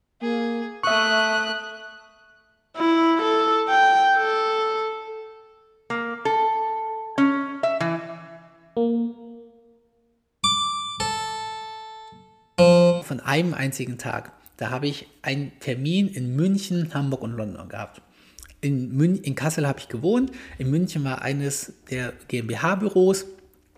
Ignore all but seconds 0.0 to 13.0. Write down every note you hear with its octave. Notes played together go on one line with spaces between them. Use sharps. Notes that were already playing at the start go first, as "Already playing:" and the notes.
A#3 G#4
A3 E5 C#6 D#6 F#6
E4
A4
G5
A4
A#3
A4
C#4
E5
E3
A#3
D6
A4
F3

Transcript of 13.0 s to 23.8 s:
von einem einzigen Tag, da habe ich einen Termin in München, Hamburg und London gehabt. In, Mün in Kassel habe ich gewohnt. In München war eines der GmbH-Büros